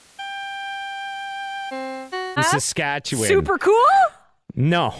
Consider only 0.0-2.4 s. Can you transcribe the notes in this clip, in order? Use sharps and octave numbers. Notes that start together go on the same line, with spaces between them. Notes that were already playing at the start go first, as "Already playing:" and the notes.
G5
C4
F#4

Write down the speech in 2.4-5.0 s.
in Saskatchewan. Super cool? No.